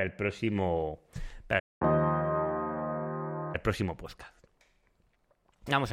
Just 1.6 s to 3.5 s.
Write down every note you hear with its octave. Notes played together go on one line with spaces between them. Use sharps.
D#2 F3 D#5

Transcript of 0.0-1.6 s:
el próximo, para